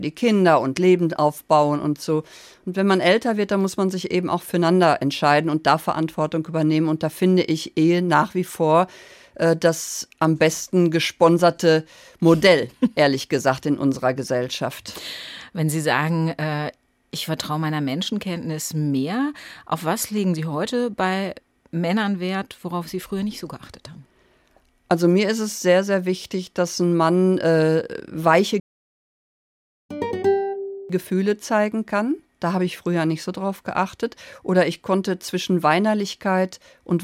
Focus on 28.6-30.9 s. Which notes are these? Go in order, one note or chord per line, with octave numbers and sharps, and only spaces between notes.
D4
A#4
F#4
G4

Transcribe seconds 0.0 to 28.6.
die Kinder und Leben aufbauen und so. Und wenn man älter wird, dann muss man sich eben auch füreinander entscheiden und da Verantwortung übernehmen. Und da finde ich Ehe nach wie vor äh, das am besten gesponserte Modell, ehrlich gesagt, in unserer Gesellschaft. Wenn Sie sagen, äh, ich vertraue meiner Menschenkenntnis mehr, auf was legen Sie heute bei Männern Wert, worauf Sie früher nicht so geachtet haben? Also mir ist es sehr, sehr wichtig, dass ein Mann äh, weiche